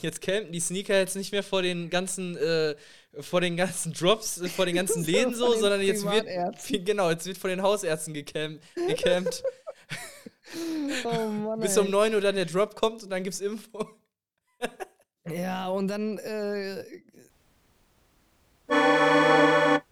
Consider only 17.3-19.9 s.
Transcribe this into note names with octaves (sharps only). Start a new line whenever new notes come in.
D#3 C4 D4 B4 D5 C#6